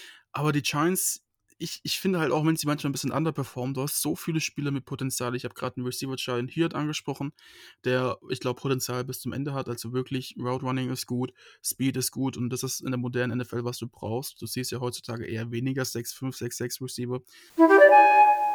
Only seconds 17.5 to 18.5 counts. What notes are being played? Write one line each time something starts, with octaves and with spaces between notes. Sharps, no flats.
E4
G4
D5
G#5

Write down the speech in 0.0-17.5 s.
Aber die Giants ich, ich finde halt auch, wenn sie manchmal ein bisschen underperformen, du hast so viele Spieler mit Potenzial. Ich habe gerade einen Receiver Child Hirt angesprochen, der, ich glaube, Potenzial bis zum Ende hat. Also wirklich, Route Running ist gut, Speed ist gut und das ist in der modernen NFL, was du brauchst. Du siehst ja heutzutage eher weniger 6-5, 6-6 Receiver.